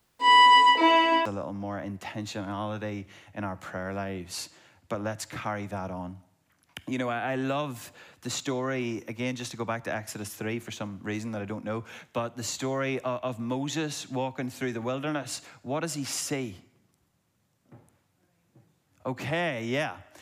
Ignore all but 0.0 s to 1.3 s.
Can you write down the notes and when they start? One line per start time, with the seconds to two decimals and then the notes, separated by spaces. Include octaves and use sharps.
0.22 B5
0.78 E4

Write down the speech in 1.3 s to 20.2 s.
a little more intentionality in our prayer lives. But let's carry that on. You know, I, love the story, again, just to go back to Exodus 3 for some reason that I don't know, but the story of, of Moses walking through the wilderness. What does he see? Okay, yeah.